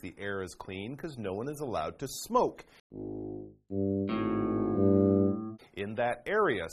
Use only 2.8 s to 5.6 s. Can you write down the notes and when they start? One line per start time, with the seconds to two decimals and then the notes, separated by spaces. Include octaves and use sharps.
2.91 G#1
3.70 G2
4.09 G#1 A2
4.75 G2